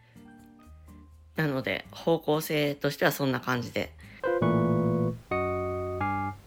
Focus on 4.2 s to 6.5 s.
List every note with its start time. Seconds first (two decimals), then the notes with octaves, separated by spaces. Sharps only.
4.24 F4 B4 C5
4.41 A1 A#2 E3 A3 B4 C#6
5.31 F#2 F#4 D#5 D#6 C#7
6.00 G2 G#5 D6 F6 C7